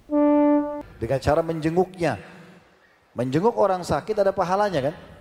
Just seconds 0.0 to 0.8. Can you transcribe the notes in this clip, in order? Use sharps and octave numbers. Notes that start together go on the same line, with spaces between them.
D4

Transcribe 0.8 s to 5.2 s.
dengan cara menjenguknya. Menjenguk orang sakit ada pahalanya kan?